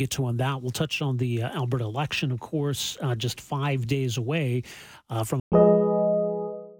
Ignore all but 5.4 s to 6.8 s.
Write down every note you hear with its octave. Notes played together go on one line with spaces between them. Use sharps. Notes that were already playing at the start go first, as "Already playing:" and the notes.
F3 G#3 G#4 B4 D#5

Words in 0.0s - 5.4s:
get to on that. We'll touch on the uh, Alberta election, of course, uh, just five days away from